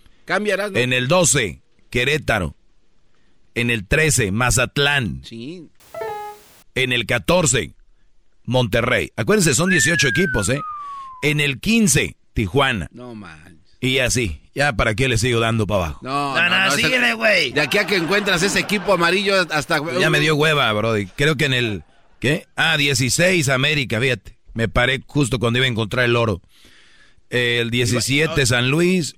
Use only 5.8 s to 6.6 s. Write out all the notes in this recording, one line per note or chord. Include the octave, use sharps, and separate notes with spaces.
E5
A4
G#4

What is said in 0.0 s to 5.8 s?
Cambiarás. ¿no? En el 12, Querétaro. En el 13, Mazatlán. Sí.